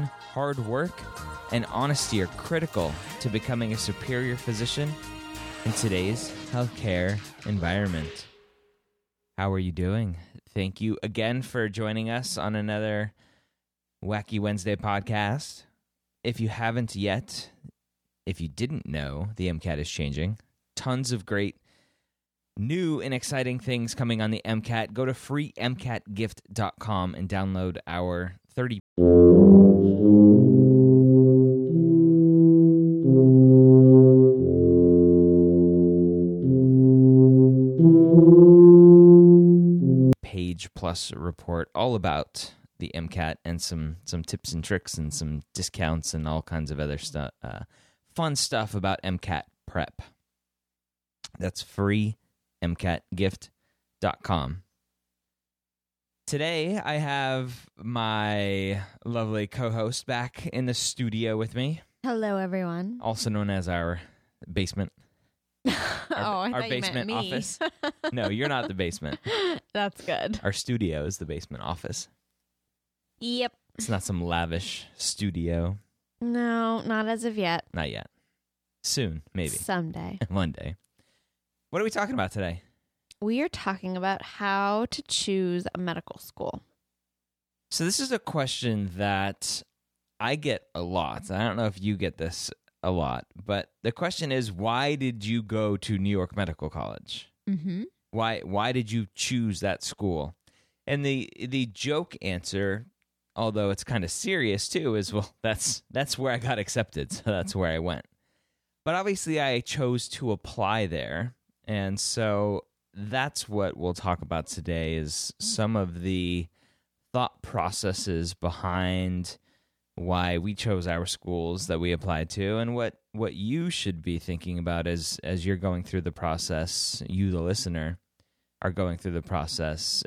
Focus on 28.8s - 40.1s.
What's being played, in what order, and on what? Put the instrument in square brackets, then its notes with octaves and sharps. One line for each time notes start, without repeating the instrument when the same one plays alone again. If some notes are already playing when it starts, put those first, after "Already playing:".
[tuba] F2
G2
G#2
C3
E3
C3
F2
C3
E3
F3
C3